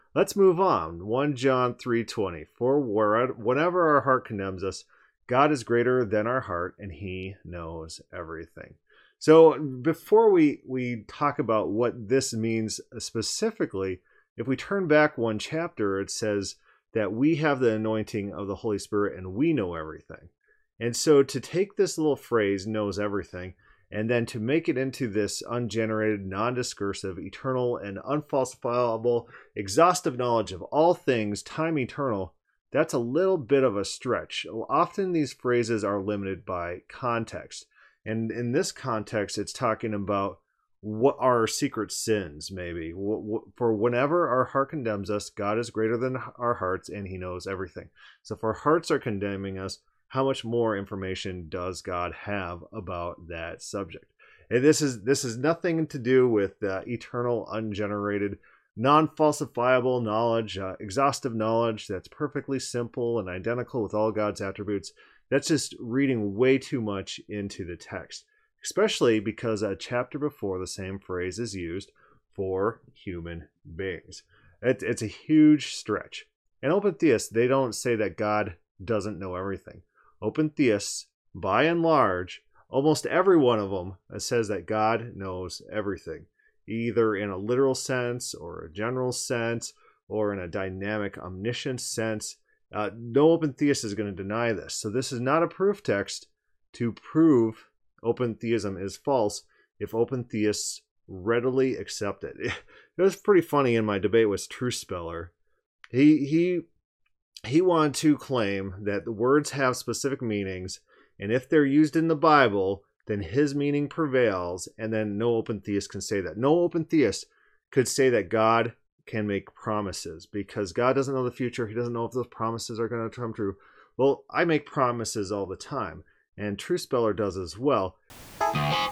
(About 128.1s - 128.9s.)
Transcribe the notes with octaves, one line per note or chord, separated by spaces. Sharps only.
E4 G#4 A4
D2 D#6
C5 G#5